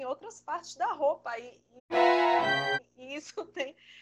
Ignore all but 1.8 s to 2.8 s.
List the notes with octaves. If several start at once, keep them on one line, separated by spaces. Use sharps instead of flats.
F4 B4 E5 F#5 G#5 A#5
C#3 G5 G6 B6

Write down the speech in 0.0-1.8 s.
outras partes da roupa. E,